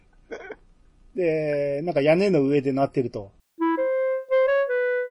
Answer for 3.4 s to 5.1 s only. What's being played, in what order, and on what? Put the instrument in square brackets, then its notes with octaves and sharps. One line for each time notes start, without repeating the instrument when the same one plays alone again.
[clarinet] E4
C5
C5
C#5
B4